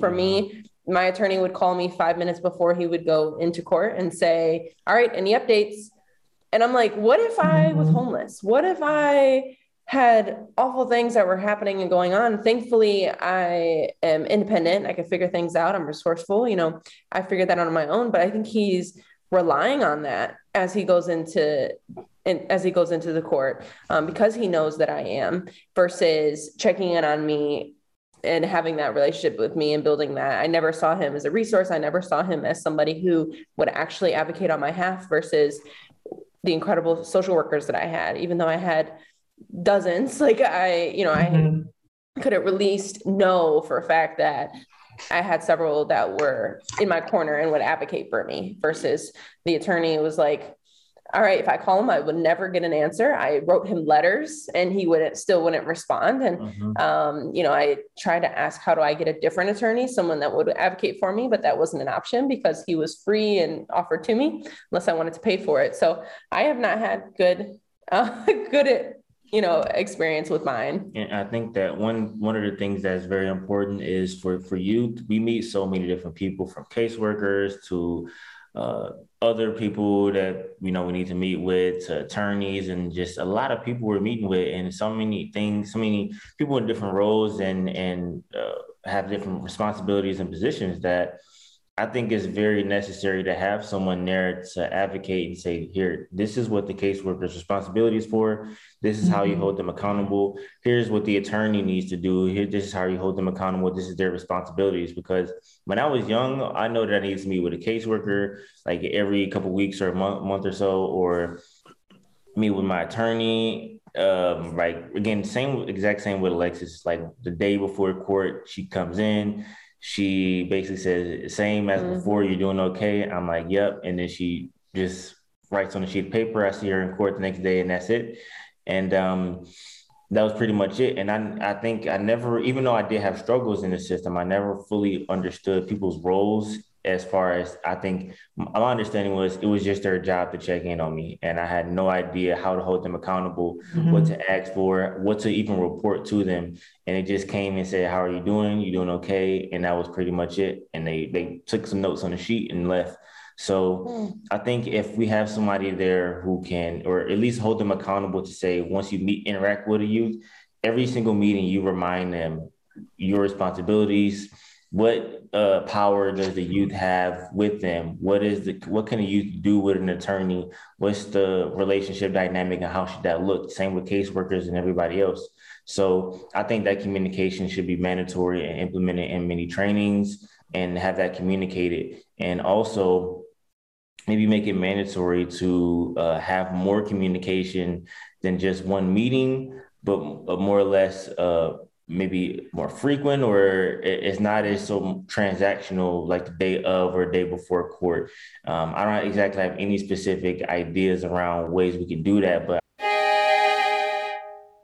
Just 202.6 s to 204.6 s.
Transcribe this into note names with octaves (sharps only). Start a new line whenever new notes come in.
G#4 D#5 G5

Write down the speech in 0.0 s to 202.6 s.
For me, my attorney would call me five minutes before he would go into court and say, All right, any updates? And I'm like, What if I was homeless? What if I had awful things that were happening and going on? Thankfully, I am independent. I can figure things out. I'm resourceful. You know, I figured that out on my own, but I think he's relying on that as he goes into and as he goes into the court um, because he knows that I am versus checking in on me and having that relationship with me and building that. I never saw him as a resource. I never saw him as somebody who would actually advocate on my behalf versus the incredible social workers that I had, even though I had dozens, like I, you know, mm-hmm. I could at least know for a fact that I had several that were in my corner and would advocate for me versus the attorney was like, all right, if I call him, I would never get an answer. I wrote him letters and he wouldn't still wouldn't respond. And mm-hmm. um, you know, I tried to ask how do I get a different attorney, someone that would advocate for me, but that wasn't an option because he was free and offered to me unless I wanted to pay for it. So I have not had good uh, good you know experience with mine. And i think that one one of the things that's very important is for for you we meet so many different people from caseworkers to uh, other people that you know we need to meet with, to attorneys, and just a lot of people we're meeting with, and so many things, so many people in different roles and and uh, have different responsibilities and positions that I think it's very necessary to have someone there to advocate and say, here, this is what the caseworker's responsibility is for. This is mm-hmm. how you mm-hmm. hold them accountable. Here's what the attorney needs to do. Here, this is how you hold them accountable. This is their responsibilities. Because when I was young, I know that I needed to meet with a caseworker like every couple weeks or a month, month or so, or meet with my attorney. Um, like again, same exact same with Alexis. Like the day before court, she comes in she basically says, same as mm-hmm. before, you're doing okay. I'm like, yep. And then she just writes on a sheet of paper. I see her in court the next day, and that's it. And um, that was pretty much it. And I, I think I never, even though I did have struggles in the system, I never fully understood people's roles as far as I think my understanding was it was just their job to check in on me. And I had no idea how to hold them accountable, mm-hmm. what to ask for, what to even report to them. And it just came and said, How are you doing? You doing okay? And that was pretty much it. And they they took some notes on the sheet and left. So mm. I think if we have somebody there who can, or at least hold them accountable to say, once you meet, interact with a youth, every single meeting, you remind them your responsibilities, what uh, power does the youth have with them? What is the what can a youth do with an attorney? What's the relationship dynamic and how should that look? Same with caseworkers and everybody else. So I think that communication should be mandatory and implemented in many trainings and have that communicated. And also maybe make it mandatory to uh, have more communication than just one meeting, but more or less uh, maybe more frequent or it's not as so transactional like the day of or day before court. Um, I don't exactly have any specific ideas around ways we can do that, but